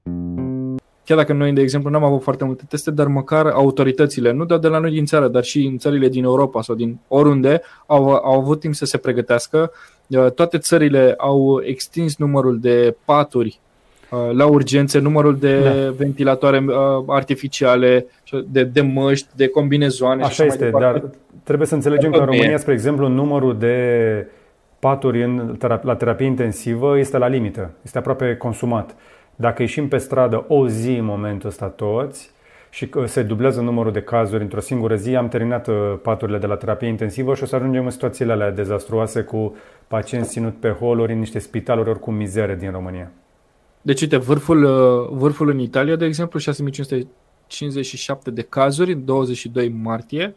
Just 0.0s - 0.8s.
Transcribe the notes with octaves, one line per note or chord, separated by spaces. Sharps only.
F2
C3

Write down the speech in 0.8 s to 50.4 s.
chiar dacă noi, de exemplu, n-am avut foarte multe teste, dar măcar autoritățile, nu doar de la noi din țară, dar și în țările din Europa sau din oriunde, au, au avut timp să se pregătească Uh, toate țările au extins numărul de paturi uh, la urgențe, numărul de da. ventilatoare uh, artificiale, de, de măști, de combinezoane. Așa și este, dar trebuie să înțelegem că în România, spre exemplu, numărul de paturi în, la terapie intensivă este la limită, este aproape consumat. Dacă ieșim pe stradă o zi în momentul ăsta toți, și se dublează numărul de cazuri într-o singură zi. Am terminat uh, paturile de la terapie intensivă și o să ajungem în situațiile alea dezastruoase cu pacienți ținut pe holuri în niște spitaluri oricum mizere din România. Deci, uite, vârful, uh, vârful în Italia, de exemplu, 6557 de cazuri în 22 martie,